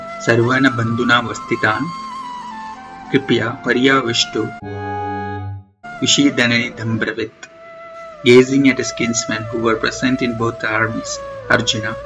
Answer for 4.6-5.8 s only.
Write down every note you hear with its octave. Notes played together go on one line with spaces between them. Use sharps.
G2 G#4 F#5 G#5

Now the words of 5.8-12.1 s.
विषीदनि gazing at skins men who were present in both armies Arjuna